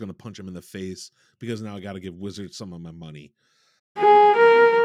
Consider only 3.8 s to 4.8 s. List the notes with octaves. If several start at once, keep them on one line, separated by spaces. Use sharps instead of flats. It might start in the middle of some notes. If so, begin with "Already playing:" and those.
G#4
A#4